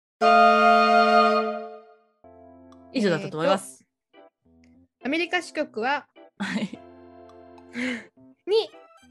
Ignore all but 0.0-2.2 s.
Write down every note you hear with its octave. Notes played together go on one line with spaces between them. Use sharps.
A3 D#5 F5